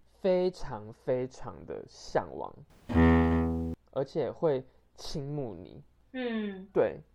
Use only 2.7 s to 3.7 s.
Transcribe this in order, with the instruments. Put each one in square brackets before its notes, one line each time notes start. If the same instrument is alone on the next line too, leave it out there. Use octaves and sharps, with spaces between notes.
[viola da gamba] E2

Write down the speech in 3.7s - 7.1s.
而且会倾慕你。嗯，对，